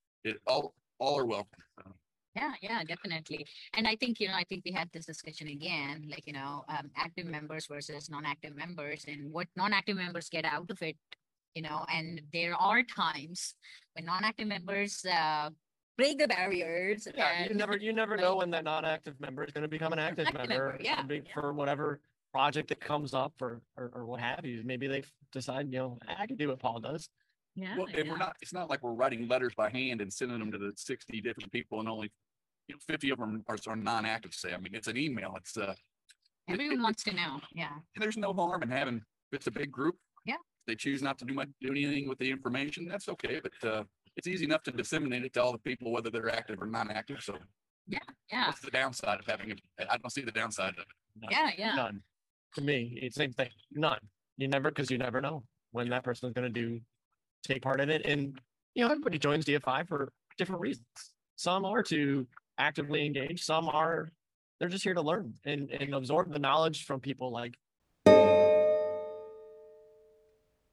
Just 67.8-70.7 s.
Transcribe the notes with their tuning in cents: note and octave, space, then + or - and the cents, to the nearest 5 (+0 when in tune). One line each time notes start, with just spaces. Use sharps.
A4 -10 C5 +40 D#5 -25